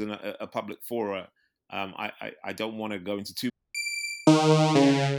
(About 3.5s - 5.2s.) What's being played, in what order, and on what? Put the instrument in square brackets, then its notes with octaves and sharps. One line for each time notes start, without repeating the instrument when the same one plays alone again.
[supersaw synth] D7
D#3
C#3